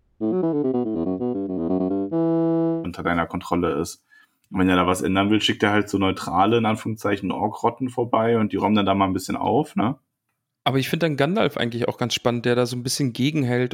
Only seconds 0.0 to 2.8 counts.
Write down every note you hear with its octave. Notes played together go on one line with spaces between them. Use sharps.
A2
F#3
E3
D3
C3
B2
A2
E2
F#2
B2
G2
F#2
E2
F#2
F#2
G2
E3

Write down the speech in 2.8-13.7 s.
unter deiner Kontrolle ist. Und wenn er da was ändern will, schickt er halt so neutrale, in Anführungszeichen, Orkrotten vorbei und die räumen dann da mal ein bisschen auf, ne? Aber ich finde dann Gandalf eigentlich auch ganz spannend, der da so ein bisschen gegenhält